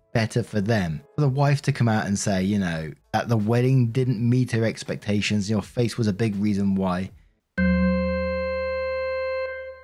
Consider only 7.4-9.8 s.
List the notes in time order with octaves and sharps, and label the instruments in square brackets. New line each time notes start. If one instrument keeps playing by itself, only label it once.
[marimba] D#2 F#3 G6 [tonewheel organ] C5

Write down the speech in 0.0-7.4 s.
better for them. For the wife to come out and say, you know, that the wedding didn't meet her expectations, your face was a big reason why,